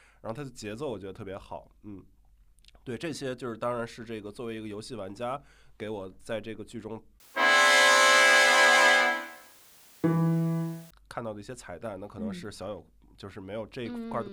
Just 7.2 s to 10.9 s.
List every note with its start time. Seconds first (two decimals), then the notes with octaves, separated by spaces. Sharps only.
7.38 B3 C4 D4 E4 G#4 C5
10.04 E3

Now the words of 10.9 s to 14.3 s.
看到的一些彩蛋，那可能嗯。是小有就是没有这一块儿的嗯。